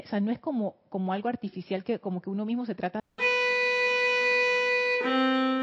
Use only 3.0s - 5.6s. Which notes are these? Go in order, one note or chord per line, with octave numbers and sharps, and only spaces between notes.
B4
C4